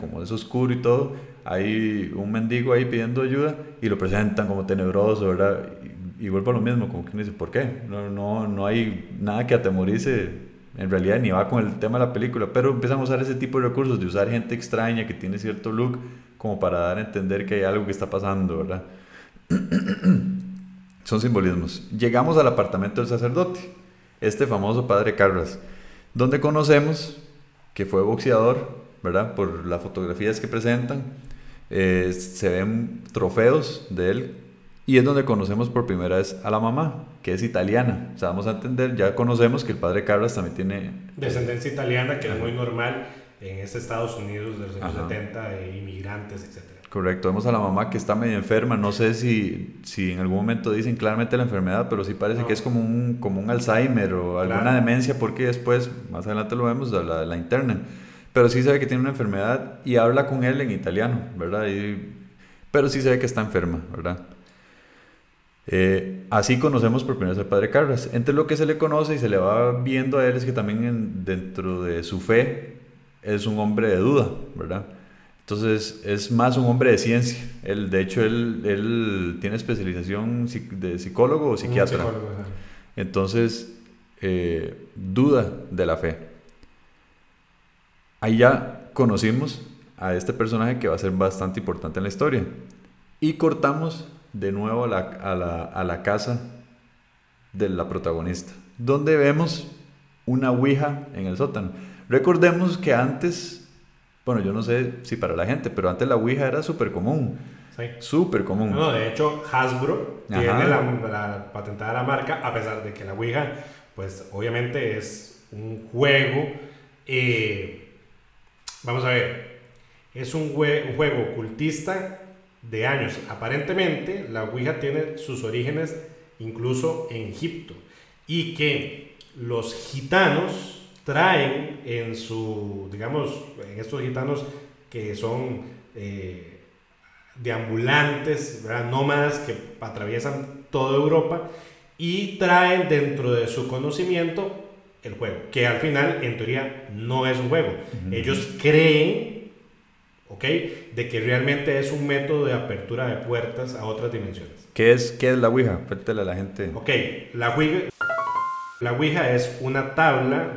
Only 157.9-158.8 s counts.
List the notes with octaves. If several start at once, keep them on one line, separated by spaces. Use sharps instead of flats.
F6
E5
C#6
B5
C6